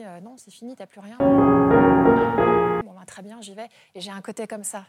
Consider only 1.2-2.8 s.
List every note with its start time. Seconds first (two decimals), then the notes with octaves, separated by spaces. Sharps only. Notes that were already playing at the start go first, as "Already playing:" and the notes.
Already playing: F1 D#2 C#3 F#3 C#4
1.38 F1 G#4
1.71 D#2 C#3 F#3 A#4
2.05 A#2 A#4
2.38 F3 A#3 G#4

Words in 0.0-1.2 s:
Euh, non, c'est fini, t'as plus rien.